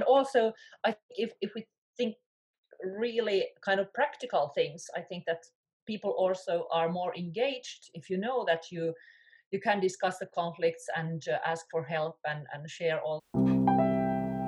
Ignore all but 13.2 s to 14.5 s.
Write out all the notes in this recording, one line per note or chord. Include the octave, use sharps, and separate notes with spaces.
C2 C3 G3
G5
E5